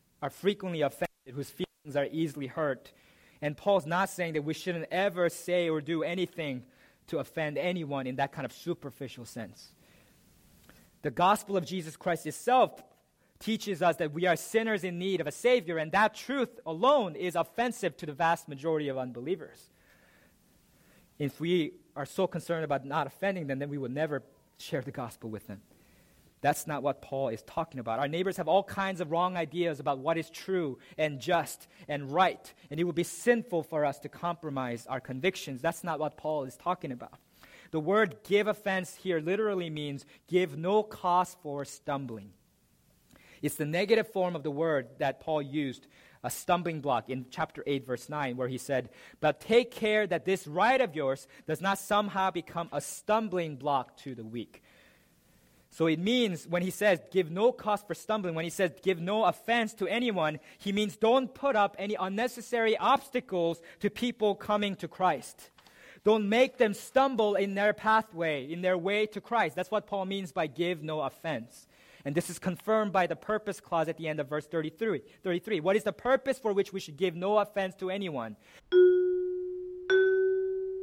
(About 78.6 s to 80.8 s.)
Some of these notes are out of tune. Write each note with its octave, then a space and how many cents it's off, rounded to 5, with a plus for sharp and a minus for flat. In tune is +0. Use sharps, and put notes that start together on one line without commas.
F#4 -30
F#4 +45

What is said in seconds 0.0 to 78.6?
are frequently offended, whose feelings are easily hurt. And Paul's not saying that we shouldn't ever say or do anything to offend anyone in that kind of superficial sense. The gospel of Jesus Christ itself teaches us that we are sinners in need of a Savior, and that truth alone is offensive to the vast majority of unbelievers. If we are so concerned about not offending them, then we would never share the gospel with them. That's not what Paul is talking about. Our neighbors have all kinds of wrong ideas about what is true and just and right, and it would be sinful for us to compromise our convictions. That's not what Paul is talking about. The word give offense here literally means give no cause for stumbling. It's the negative form of the word that Paul used a stumbling block in chapter 8, verse 9, where he said, But take care that this right of yours does not somehow become a stumbling block to the weak. So it means when he says give no cause for stumbling, when he says give no offense to anyone, he means don't put up any unnecessary obstacles to people coming to Christ. Don't make them stumble in their pathway, in their way to Christ. That's what Paul means by give no offense. And this is confirmed by the purpose clause at the end of verse 33. 33. What is the purpose for which we should give no offense to anyone?